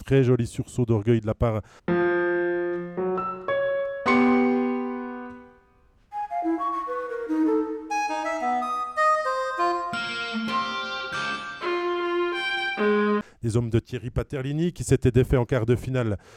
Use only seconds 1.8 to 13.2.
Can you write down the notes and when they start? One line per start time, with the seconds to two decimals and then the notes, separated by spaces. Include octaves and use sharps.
1.88 F3
2.97 F#3
3.17 E6
3.48 C#5
4.06 B3 G4 C6 C#7
6.13 G#5
6.30 F5
6.44 E4
6.59 C#6
6.72 C#6
6.87 B4
7.09 A#4
7.28 D#4
7.46 A4
7.91 G#5
8.09 D#4
8.25 E5
8.41 B3
8.62 D#6
8.97 D#5
9.25 C5
9.58 F4
9.93 A#3 F6
10.48 A#2 C4 G4
11.13 C#2 D6 F6 G6
11.61 F4
12.02 F4
12.35 G5
12.77 G#3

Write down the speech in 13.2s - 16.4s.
des hommes de Thierry Paterlini, qui s'était défait en quart de finale